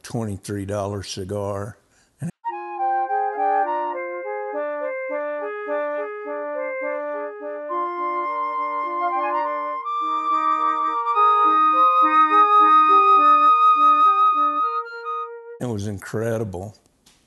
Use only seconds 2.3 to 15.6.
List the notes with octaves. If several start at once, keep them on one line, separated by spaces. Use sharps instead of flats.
A#5
F4 G#5
C5 G5
G#4 G5
F5
D4 G5
F4 A#5
C5
G#4
D4
C5
D4
G#4
D4
G#4
D4
C5
D4
G#4
D4
F4 C6
D4
A#4
D4
F4
F5
D4 G5
G#5
A#5
A#4 C6
A#4
D6
D#4
D#4
A#4
A#4
D6
G#4 D#6
D#4
C5
D#4
G#4
D#4
G4
D4
A#4
D4
G4
D4
A#4 F6
F6
A#4
D#6